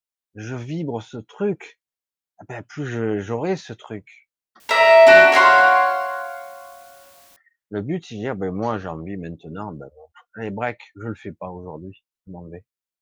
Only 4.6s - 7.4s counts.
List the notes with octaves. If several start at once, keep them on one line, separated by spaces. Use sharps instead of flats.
D5 E5 A#5
D4 F#4
C#5 F5 F#5 C6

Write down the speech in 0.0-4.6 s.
je vibre ce truc, eh ben plus j'aurai ce truc.